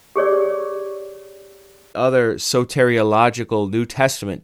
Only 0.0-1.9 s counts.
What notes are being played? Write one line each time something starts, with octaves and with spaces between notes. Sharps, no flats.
G4 G#4 C#5 D5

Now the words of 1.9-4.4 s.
other soteriological New Testament